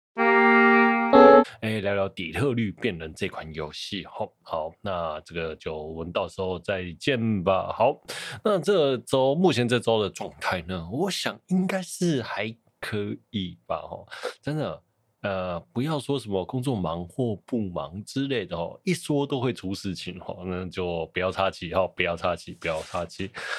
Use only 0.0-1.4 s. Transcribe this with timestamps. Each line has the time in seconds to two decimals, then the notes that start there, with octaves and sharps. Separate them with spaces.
0.18 A#3 G4
1.13 B3 C#4 G#4 A4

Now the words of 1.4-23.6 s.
哎，聊聊底特律变人这款游戏。好，好，那这个就我们到时候再见吧。好，那这周目前这周的状态呢，我想应该是还可以吧，哈，真的。呃，不要说什么工作忙或不忙之类的哦，一说都会出事情哦，那就不要插旗哈，不要插旗，不要插旗。